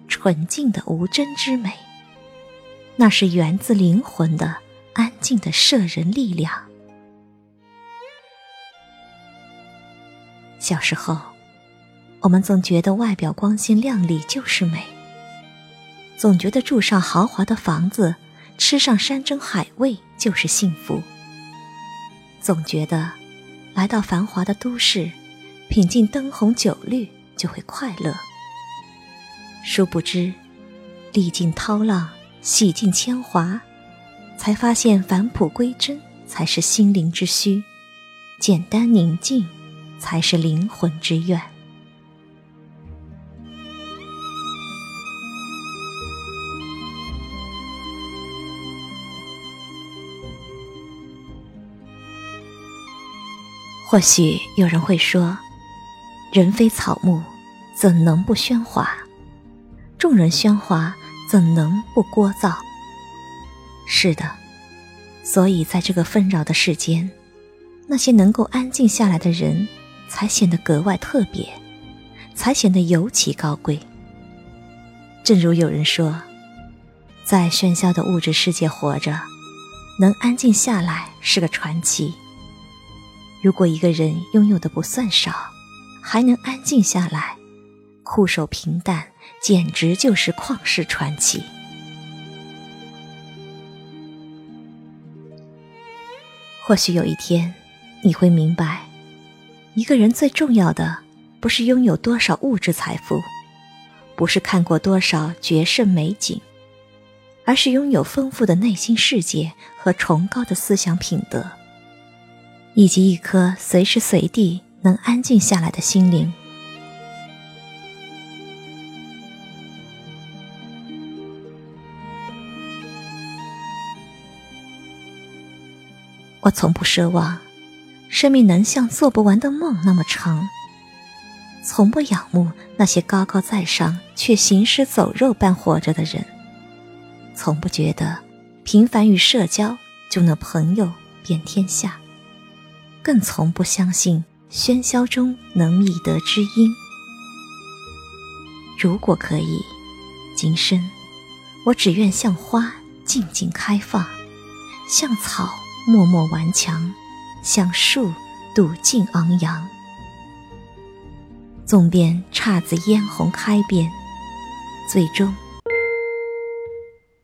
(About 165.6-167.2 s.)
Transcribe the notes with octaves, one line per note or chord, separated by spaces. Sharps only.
A#4 C7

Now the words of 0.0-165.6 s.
纯净的无真之美，那是源自灵魂的安静的摄人力量。小时候，我们总觉得外表光鲜亮丽就是美，总觉得住上豪华的房子，吃上山珍海味就是幸福，总觉得来到繁华的都市，品尽灯红酒绿就会快乐。殊不知，历尽涛浪，洗尽铅华，才发现返璞归真才是心灵之需，简单宁静才是灵魂之愿。或许有人会说：“人非草木，怎能不喧哗？”众人喧哗，怎能不聒噪？是的，所以在这个纷扰的世间，那些能够安静下来的人，才显得格外特别，才显得尤其高贵。正如有人说，在喧嚣的物质世界活着，能安静下来是个传奇。如果一个人拥有的不算少，还能安静下来，酷守平淡，简直就是旷世传奇。或许有一天，你会明白，一个人最重要的，不是拥有多少物质财富，不是看过多少绝胜美景，而是拥有丰富的内心世界和崇高的思想品德，以及一颗随时随地能安静下来的心灵。我从不奢望生命能像做不完的梦那么长，从不仰慕那些高高在上却行尸走肉般活着的人，从不觉得平凡与社交就能朋友遍天下，更从不相信喧嚣中能觅得知音。如果可以，今生我只愿像花静静开放，像草。默默顽强，像树笃静昂扬。纵便姹紫嫣红开遍，最终